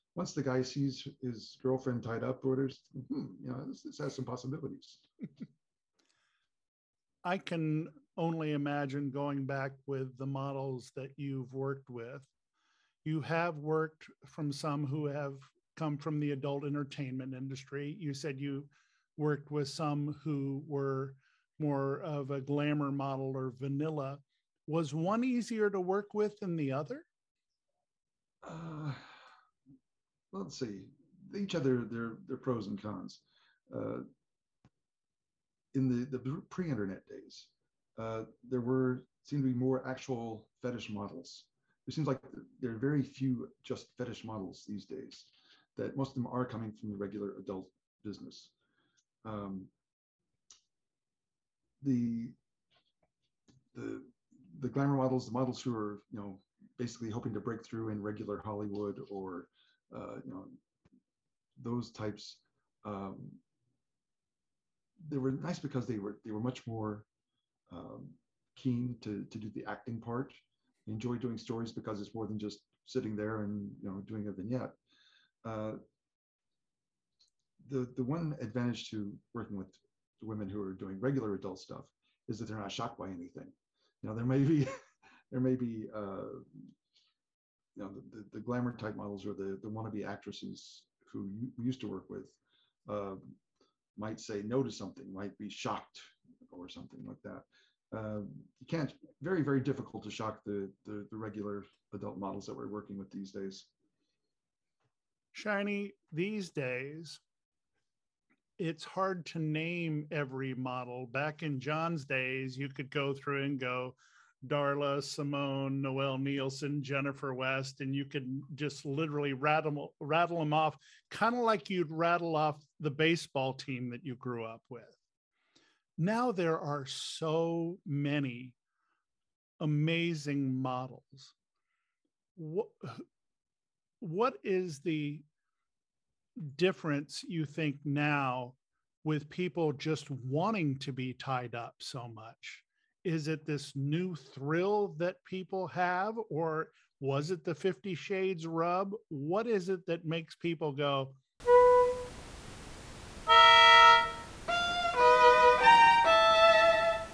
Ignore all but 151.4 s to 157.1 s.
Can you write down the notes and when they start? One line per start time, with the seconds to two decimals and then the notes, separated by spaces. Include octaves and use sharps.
151.47 B4
153.29 A#4 E5
154.49 F5
154.97 B4 D#5
155.61 G5 A#5
156.05 E5 A5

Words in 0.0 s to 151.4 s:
once the guy sees his girlfriend tied up, or there's, hmm, you know, this, this has some possibilities. I can only imagine going back with the models that you've worked with. You have worked from some who have come from the adult entertainment industry. You said you worked with some who were more of a glamour model or vanilla. Was one easier to work with than the other? Uh, let's see. Each other, their their, pros and cons. Uh, in the, the pre-internet days, uh, there were seemed to be more actual fetish models. It seems like there are very few just fetish models these days. That most of them are coming from the regular adult business. Um, the the the glamour models, the models who are you know basically hoping to break through in regular Hollywood or uh, you know those types. Um, they were nice because they were they were much more um, keen to to do the acting part. They enjoy doing stories because it's more than just sitting there and you know doing a vignette. Uh, the the one advantage to working with women who are doing regular adult stuff is that they're not shocked by anything. You know, there may be there may be uh, you know the, the, the, glamour type models or the, the wannabe actresses who you used to work with uh, might say no to something, might be shocked or something like that. Uh, you can't, very, very difficult to shock the, the, the regular adult models that we're working with these days. Shiny, these days, it's hard to name every model. Back in John's days, you could go through and go Darla, Simone, Noel Neill, Jennifer West, and you could just literally rattle rattle them off, kind of like you'd rattle off the baseball team that you grew up with. Now there are so many amazing models. What, what is the difference you think now with people just wanting to be tied up so much? Is it this new thrill that people have, or was it the 50 Shades rub? What is it that makes people go,